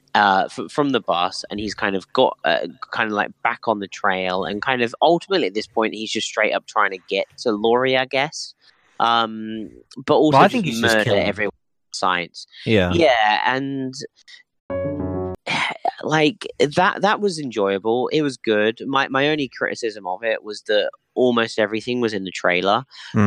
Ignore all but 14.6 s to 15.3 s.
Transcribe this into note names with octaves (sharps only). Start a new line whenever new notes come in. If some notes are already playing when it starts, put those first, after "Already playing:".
F#2 C#5
D3
F#2
F#3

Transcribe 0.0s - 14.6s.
uh f- from the bus and he's kind of got uh, kind of like back on the trail and kind of ultimately at this point he's just straight up trying to get to Laurie i guess. Um but also I think just he's just murder her. everyone sight yeah, yeah and